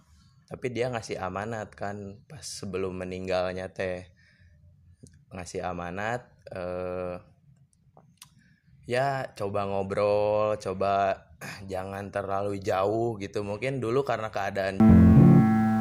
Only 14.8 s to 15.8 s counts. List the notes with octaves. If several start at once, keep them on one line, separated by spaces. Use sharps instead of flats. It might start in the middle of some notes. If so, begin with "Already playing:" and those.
Already playing: A2
F2
C#3 F3